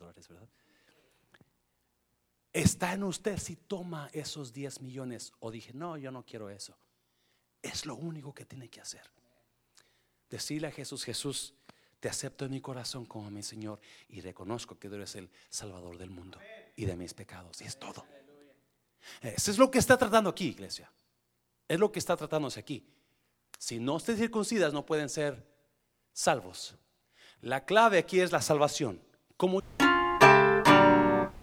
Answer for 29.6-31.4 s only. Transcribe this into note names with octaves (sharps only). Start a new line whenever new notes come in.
C#4 F4
C#3 G#3 G4 A4 E5 A5
A#2 D3 F#3 G3 D4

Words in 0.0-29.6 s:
dólares, verdad? está en usted si toma esos 10 millones o dije, no, yo no quiero eso. Es lo único que tiene que hacer. Decirle a Jesús, Jesús, te acepto en mi corazón como mi Señor y reconozco que tú eres el Salvador del mundo y de mis pecados. Y es todo. Eso es lo que está tratando aquí, iglesia. Es lo que está tratándose aquí. Si no se circuncidas, no pueden ser salvos. La clave aquí es la salvación. ¿Cómo